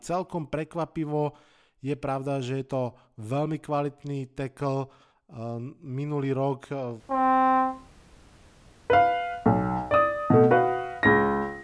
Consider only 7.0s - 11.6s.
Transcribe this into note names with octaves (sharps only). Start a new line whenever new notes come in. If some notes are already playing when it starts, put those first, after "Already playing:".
C4
B4 F5
B1
D5 D#6
B2 A3
F#4 B4 F5 F#5
C#2 A#6